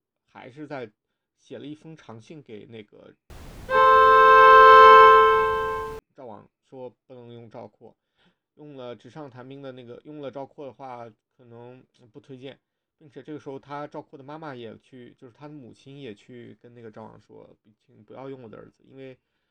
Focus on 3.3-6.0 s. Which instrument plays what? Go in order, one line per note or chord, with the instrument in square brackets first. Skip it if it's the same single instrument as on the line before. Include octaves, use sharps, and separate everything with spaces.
[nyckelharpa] A4 C5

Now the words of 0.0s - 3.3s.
还是在写了一封长信给那个